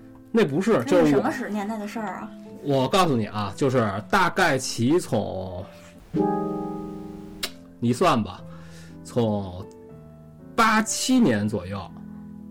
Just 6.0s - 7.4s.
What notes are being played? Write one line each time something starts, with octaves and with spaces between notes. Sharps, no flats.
E3 F#3 G#3 D#4 G4 G#4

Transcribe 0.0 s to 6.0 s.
那不是，那就是什么时年代的事儿啊？我告诉你啊，就是大概其从